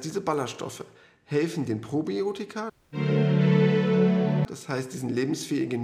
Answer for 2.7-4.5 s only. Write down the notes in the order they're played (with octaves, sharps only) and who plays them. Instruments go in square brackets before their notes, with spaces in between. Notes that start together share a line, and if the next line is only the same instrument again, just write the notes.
[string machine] D3 F#3 A3 A#4 C5
A4 B4
D3 F#3 A3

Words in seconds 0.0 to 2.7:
diese Ballaststoffe, helfen den Probiotika,